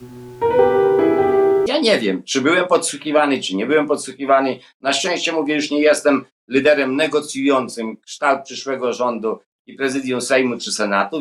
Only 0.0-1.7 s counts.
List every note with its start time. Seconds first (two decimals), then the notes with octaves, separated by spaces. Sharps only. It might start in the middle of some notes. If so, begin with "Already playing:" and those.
Already playing: B2
0.41 A#4
0.50 B4
0.58 G4 A#4
0.99 E4 G#4
1.18 G4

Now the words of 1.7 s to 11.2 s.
ja nie wiem, czy byłem podsłuchiwany, czy nie byłem podsłuchiwany. Na szczęście mówię, już nie jestem liderem negocjującym kształt przyszłego rządu i prezydium Sejmu czy Senatu,